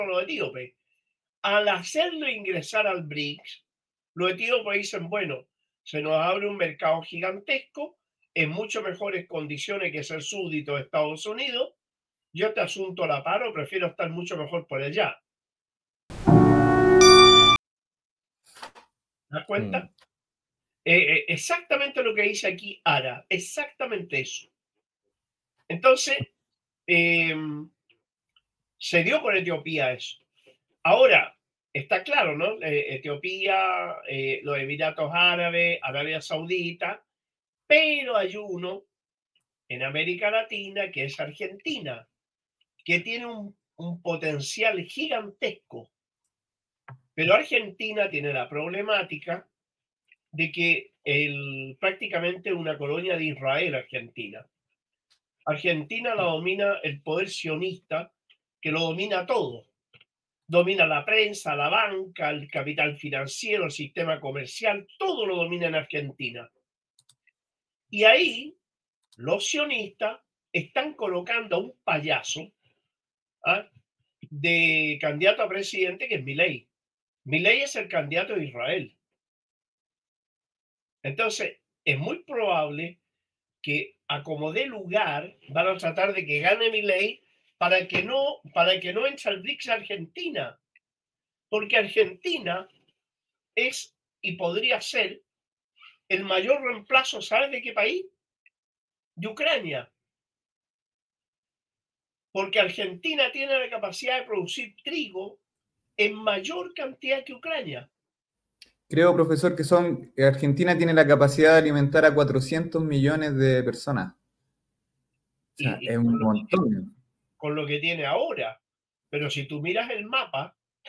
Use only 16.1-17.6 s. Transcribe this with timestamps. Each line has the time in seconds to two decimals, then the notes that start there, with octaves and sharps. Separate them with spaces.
16.27 B1 A#2 D3 F#4
17.01 D6